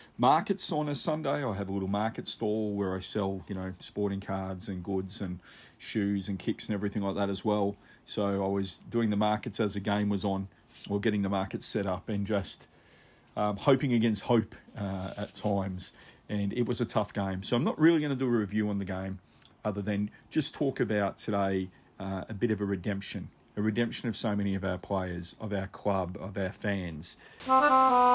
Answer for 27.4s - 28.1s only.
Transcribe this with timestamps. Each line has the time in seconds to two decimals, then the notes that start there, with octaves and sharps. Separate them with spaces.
27.49 C4
27.61 D4
27.70 C4
27.90 B3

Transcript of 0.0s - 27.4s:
markets on a Sunday. I have a little market stall where I sell, you know, sporting cards and goods and shoes and kicks and everything like that as well. So I was doing the markets as the game was on, or getting the markets set up, and just um, hoping against hope uh, at times. And it was a tough game. So I'm not really going to do a review on the game, other than just talk about today uh, a bit of a redemption, a redemption of so many of our players, of our club, of our fans.